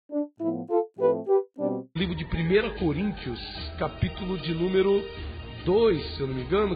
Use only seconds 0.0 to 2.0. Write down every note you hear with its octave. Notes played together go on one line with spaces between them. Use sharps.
D4
A2 F3 B3 E4
F4 A4
A2 F3 A3 C4 G4 B4
G4 B4
B2 G3 C4 D4